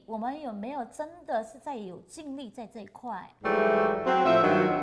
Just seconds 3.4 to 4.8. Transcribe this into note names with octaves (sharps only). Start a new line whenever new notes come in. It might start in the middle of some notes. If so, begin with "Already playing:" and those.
G#2 E3 F#3 G3 A3
F#3 C4
A2 F3 C5 E5
G2 D#3 F#3